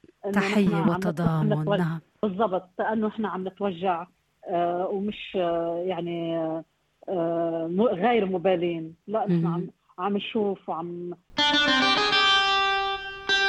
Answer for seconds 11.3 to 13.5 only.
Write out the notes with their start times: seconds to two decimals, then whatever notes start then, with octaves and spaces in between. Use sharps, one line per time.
11.38 D4
11.54 D4
11.68 C4
11.82 G4
11.97 G#4
12.12 G4
13.29 G4